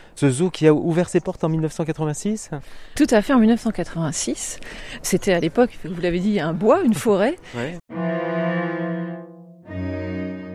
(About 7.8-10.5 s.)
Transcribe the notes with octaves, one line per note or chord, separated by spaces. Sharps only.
E3 F3
F#2 D#4